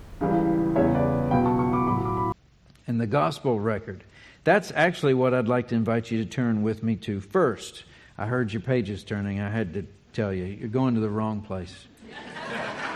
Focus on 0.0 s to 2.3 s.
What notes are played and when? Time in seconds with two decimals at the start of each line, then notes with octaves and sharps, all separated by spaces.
0.21 C#2 C#3 E3 G3
0.76 E2 C#3 G3 C#5 E5
0.94 B4 D5
1.31 C#2 B2 F#3 G5 B5
1.45 A5 C#6
1.59 A5 C#6
1.72 B5 D6
1.87 A2 F#3 B5 D6
2.05 B5 D6
2.17 B5